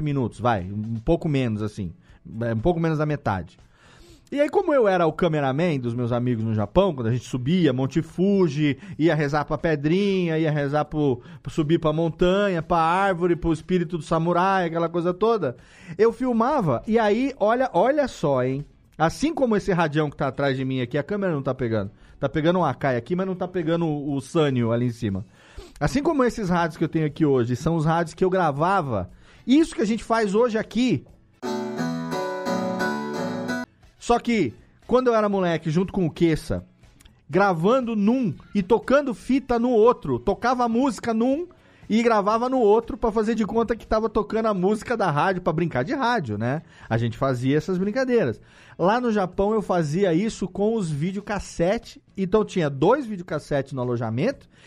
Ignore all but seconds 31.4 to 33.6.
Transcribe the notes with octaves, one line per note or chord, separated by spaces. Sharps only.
B2 A3 D4
E2 E3 B3
D3 F#3 D4 B4
B1 A2 F#3 B3 D4
D2 D3 A3 F#4 B4
B1 A2 E3 D4
B3 E4 B4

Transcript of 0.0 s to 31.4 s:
minutos, vai. Um pouco menos, assim. É, Um pouco menos da metade. E aí, como eu era o cameraman dos meus amigos no Japão, quando a gente subia Monte Fuji, ia rezar pra pedrinha, ia rezar pro, pro subir pra montanha, pra árvore, pro espírito do samurai, aquela coisa toda, eu filmava. E aí, olha, olha só, hein? Assim como esse radião que tá atrás de mim aqui, a câmera não tá pegando. Tá pegando um Akai aqui, mas não tá pegando o, o Sanyo ali em cima. Assim como esses rádios que eu tenho aqui hoje, são os rádios que eu gravava. Isso que a gente faz hoje aqui,